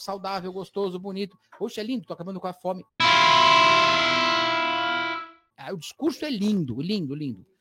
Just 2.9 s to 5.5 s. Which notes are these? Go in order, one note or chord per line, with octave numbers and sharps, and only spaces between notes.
E4 F4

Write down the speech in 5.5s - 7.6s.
Ah, o discurso é lindo, lindo, lindo.